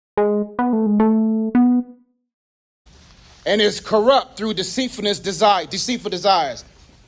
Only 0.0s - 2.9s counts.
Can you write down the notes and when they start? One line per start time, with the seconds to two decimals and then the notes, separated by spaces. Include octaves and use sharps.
0.17 G#3
0.59 B3
0.73 A3
0.86 G#3
1.00 A3
1.55 B3